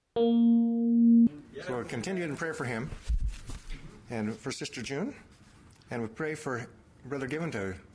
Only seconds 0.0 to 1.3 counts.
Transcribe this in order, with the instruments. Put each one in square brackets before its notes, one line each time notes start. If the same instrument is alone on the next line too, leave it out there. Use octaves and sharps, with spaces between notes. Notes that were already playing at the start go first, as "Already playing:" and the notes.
[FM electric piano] A#3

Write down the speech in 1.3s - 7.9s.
Yes. So we'll continue in prayer for him and for Sister June. And we pray for Brother Given to